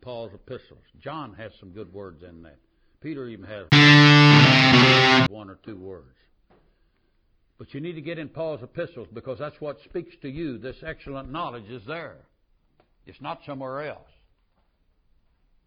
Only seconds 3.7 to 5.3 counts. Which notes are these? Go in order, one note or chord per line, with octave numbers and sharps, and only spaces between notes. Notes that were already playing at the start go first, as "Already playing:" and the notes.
D3
A2
B2
C3
B2
C3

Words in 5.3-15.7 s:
one or two words. But you need to get in Paul's epistles because that's what speaks to you. This excellent knowledge is there. It's not somewhere else.